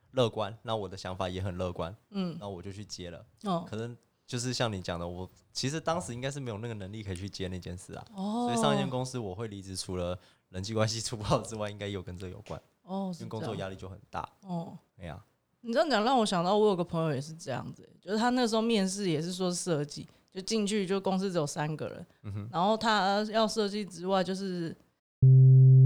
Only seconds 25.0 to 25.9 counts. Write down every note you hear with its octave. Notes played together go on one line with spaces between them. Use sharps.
C3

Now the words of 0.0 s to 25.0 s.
乐观，那我的想法也很乐观，嗯，那我就去接了，哦，可能就是像你讲的，我其实当时应该是没有那个能力可以去接那件事啊，哦，所以上一间公司我会离职，除了人际关系处不好之外，应该有跟这有关，哦，因为工作压力就很大，哦，哎呀。你这样讲让我想到，我有个朋友也是这样子，就是他那时候面试也是说设计，就进去就公司只有三个人，然后他要设计之外，就是